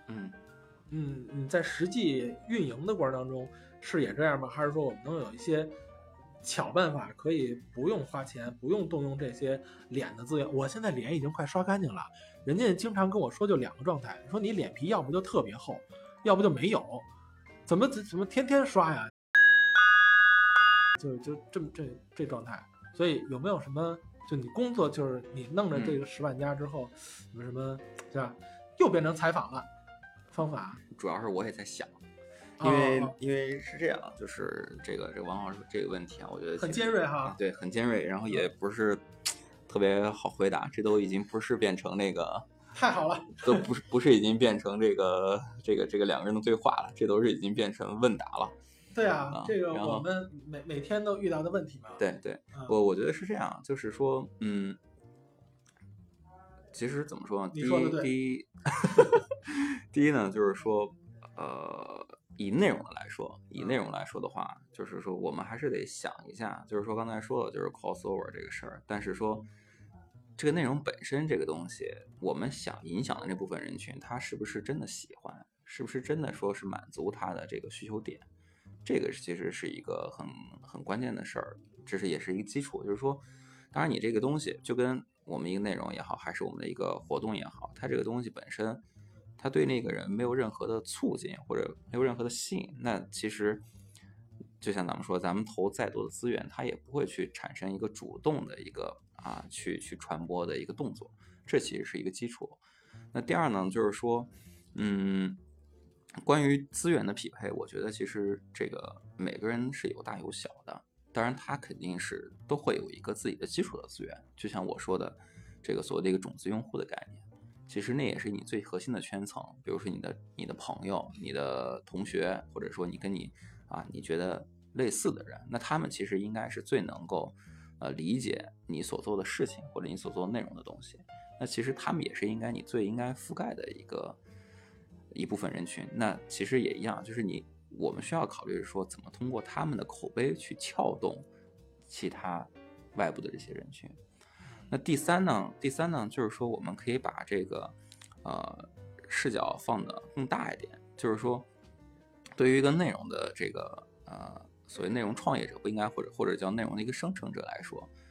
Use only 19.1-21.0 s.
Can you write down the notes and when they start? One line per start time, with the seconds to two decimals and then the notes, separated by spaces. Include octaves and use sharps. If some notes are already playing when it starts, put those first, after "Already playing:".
19.35 G#6
19.76 D#6 F#6
20.56 D#6 F#6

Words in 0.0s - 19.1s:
嗯嗯，你在实际运营的过程当中是也这样吗？还是说我们能有一些巧办法，可以不用花钱，不用动用这些脸的资源？我现在脸已经快刷干净了，人家经常跟我说就两个状态，说你脸皮要不就特别厚，要不就没有，怎么 怎么天天刷呀？